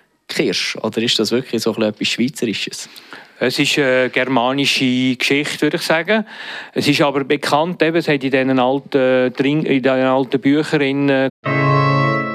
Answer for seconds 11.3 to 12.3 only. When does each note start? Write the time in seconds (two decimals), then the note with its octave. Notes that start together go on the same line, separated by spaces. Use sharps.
11.46 A2 C#3 C5 C#5 D#5 E5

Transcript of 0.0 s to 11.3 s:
Kirsch? Oder ist das wirklich so etwas Schweizerisches? Es ist eine germanische Geschichte, würde ich sagen. Es ist aber bekannt, eben, es hat in diesen alten, in alten Büchern, in äh,